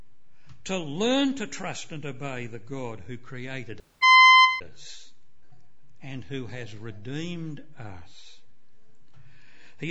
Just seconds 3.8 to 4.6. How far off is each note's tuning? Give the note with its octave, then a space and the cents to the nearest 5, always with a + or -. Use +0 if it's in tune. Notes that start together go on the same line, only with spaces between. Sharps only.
C6 -25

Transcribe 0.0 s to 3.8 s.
to learn to trust and obey the God who created